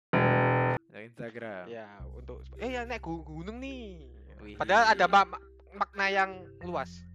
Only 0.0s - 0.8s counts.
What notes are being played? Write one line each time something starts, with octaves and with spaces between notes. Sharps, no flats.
E1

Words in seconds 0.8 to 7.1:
Nah, Instagram. Ya, untuk eh ya naik gu- gunung nih. Wih. Padahal ada ma- ma- makna yang luas.